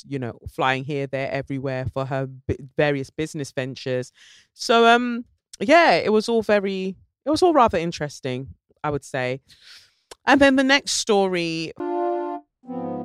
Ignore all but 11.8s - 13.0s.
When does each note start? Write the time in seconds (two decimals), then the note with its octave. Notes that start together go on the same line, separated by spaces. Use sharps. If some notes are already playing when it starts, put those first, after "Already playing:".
Already playing: D4 F4
12.66 G#2 F3 B3 C4